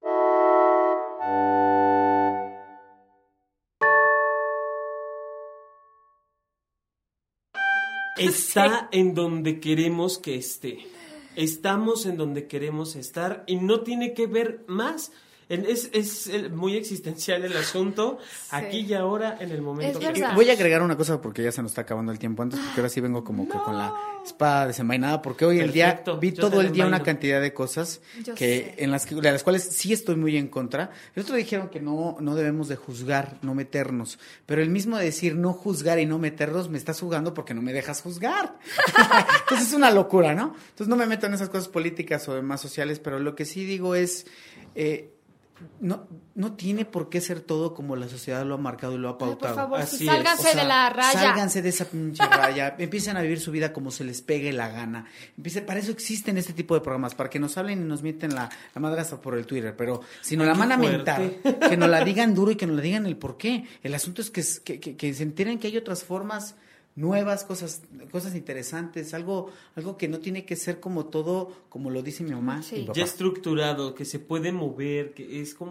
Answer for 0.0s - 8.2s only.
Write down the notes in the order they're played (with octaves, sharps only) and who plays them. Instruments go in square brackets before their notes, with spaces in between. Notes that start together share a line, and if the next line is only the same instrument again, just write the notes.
[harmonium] E4 F#4 A4 D#5 E5
G2 F#5 A5
[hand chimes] A4 D5 A5 [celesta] C#6 A6
[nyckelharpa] G5